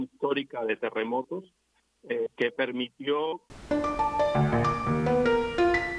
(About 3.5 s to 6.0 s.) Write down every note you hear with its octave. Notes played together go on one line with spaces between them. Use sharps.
D4
D6
A5
D5
D2
A#1
D6
D#2
B3
A#4
F4
B6